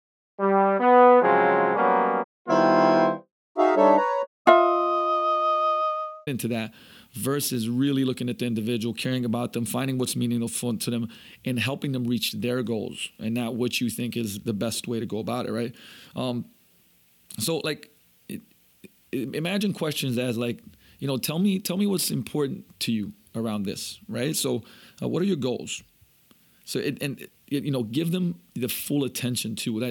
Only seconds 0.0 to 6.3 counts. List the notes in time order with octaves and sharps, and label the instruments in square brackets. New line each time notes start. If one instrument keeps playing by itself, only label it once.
[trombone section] G3
B3
C#3 F3 F#3 G#3 C4
F#3 G3 A#3 B3 C#4
[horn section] D#3 G3 B3 E4 F4 C5
[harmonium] D#4 F#4 G#4 E5 F5
G3 D4 D#4 A4 C#5 E5
B4 C#5 A#5
[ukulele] F4 E5 [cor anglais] D#5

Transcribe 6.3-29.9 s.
into that versus really looking at the individual, caring about them, finding what's meaningful to them, and helping them reach their goals, and not what you think is the best way to go about it, right? Um, so, like, imagine questions as like, you know, tell me tell me what's important to you around this, right? So, uh, what are your goals? So, it, and it, you know, give them the full attention to that.